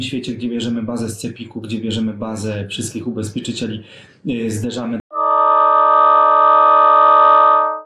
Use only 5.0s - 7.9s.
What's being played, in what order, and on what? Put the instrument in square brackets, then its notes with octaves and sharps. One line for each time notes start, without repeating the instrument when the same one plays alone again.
[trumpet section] D#4 A4 D5 D#6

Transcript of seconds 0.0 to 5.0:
świecie, gdzie bierzemy bazę z Cepiku, gdzie bierzemy bazę wszystkich ubezpieczycieli, y, zderzamy